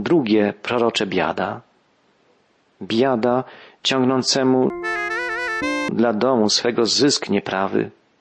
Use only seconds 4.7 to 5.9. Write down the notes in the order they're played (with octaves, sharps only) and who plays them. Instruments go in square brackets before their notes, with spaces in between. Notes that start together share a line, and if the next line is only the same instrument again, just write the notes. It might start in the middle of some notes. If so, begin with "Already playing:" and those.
Already playing: [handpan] F4
[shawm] A4
G#4
A4
B4
A4
B4
A4
[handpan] D4 [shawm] C5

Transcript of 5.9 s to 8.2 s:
dla domu swego zysk nieprawy,